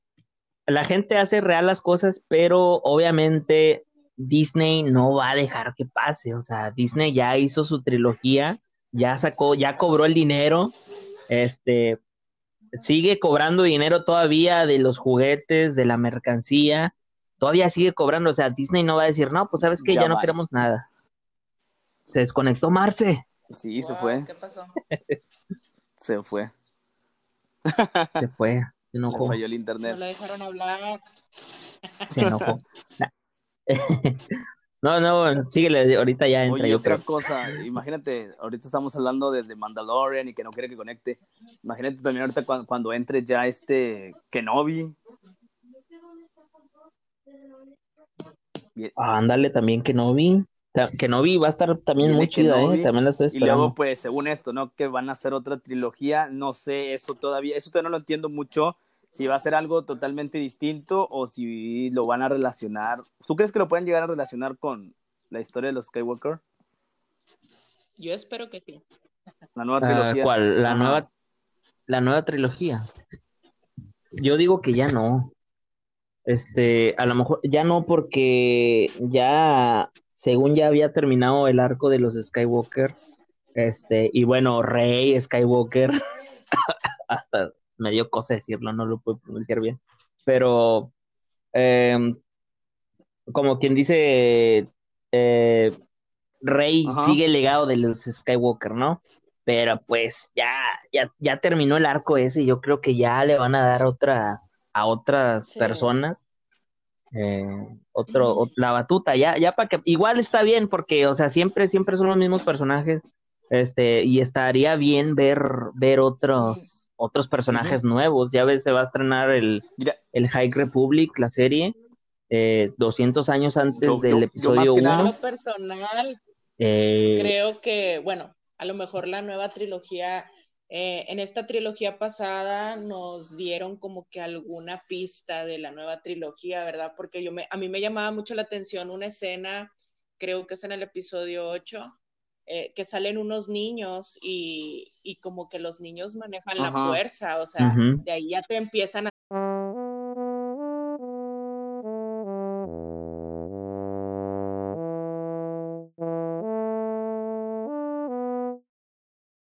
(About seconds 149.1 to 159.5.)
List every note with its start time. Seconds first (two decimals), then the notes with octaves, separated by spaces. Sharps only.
149.32 G3
149.73 B3
150.16 B3
150.57 D4
150.99 B3
151.83 A3
152.24 G3
152.66 E2
153.49 G2
154.75 E3
155.99 E3
156.42 A3
157.67 D4
158.08 B3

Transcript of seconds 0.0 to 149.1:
la gente hace real las cosas, pero obviamente Disney no va a dejar que pase. O sea, Disney ya hizo su trilogía, ya sacó, ya cobró el dinero, este, sigue cobrando dinero todavía de los juguetes, de la mercancía, todavía sigue cobrando. O sea, Disney no va a decir, no, pues sabes que ya, no queremos nada. Se desconectó Marce. Sí, se fue. ¿Qué pasó? se fue. Se fue. Se enojó. Le falló el internet. No dejaron hablar. Se enojó. No, no, síguele, ahorita ya entra. Oye, otra cosa, imagínate, ahorita estamos hablando de, Mandalorian y que no quiere que conecte. Imagínate también ahorita cuando, entre ya este Kenobi. ándale también Kenobi. Kenobi va a estar también muy chida, ¿eh? También la estoy esperando. Y luego, pues, según esto, ¿no? Que van a hacer otra trilogía. No sé, eso todavía, eso todavía no lo entiendo mucho si va a ser algo totalmente distinto o si lo van a relacionar. ¿Tú crees que lo pueden llegar a relacionar con la historia de los Skywalker? Yo espero que sí. La nueva ah, trilogía. ¿Cuál? La nueva, la nueva trilogía. Yo digo que ya no. Este, a lo mejor ya no porque ya, según ya había terminado el arco de los Skywalker, este, y bueno, Rey Skywalker, hasta me dio cosa decirlo, no lo puedo pronunciar bien, pero em, como quien dice, eh, Rey sigue el legado de los Skywalker, ¿no? Pero pues ya, ya, ya terminó el arco ese y yo creo que ya le van a dar otra a otras personas. Eh, otro, la batuta, ya, ya para que, igual está bien, porque, o sea, siempre, siempre son los mismos personajes, este, y estaría bien ver, ver otros, otros personajes nuevos. Ya ves, se va a estrenar el, el High Republic, la serie, 200 eh, años antes del episodio 1. personal, eh, creo que, bueno, a lo mejor la nueva trilogía, eh, en esta trilogía pasada nos dieron como que alguna pista de la nueva trilogía, ¿verdad? Porque yo me, a mí me llamaba mucho la atención una escena, creo que es en el episodio 8, eh, que salen unos niños y, como que los niños manejan la fuerza, o sea, de ahí ya te empiezan a